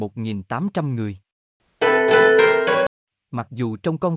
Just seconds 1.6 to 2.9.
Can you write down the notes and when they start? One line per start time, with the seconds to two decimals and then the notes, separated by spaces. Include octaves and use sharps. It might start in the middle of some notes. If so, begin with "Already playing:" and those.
1.81 C3 A4 B4
2.08 C3 A4 B4
2.38 C3 A#4 C5
2.67 G3 B4 C#5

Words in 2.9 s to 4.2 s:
Mặc dù trong con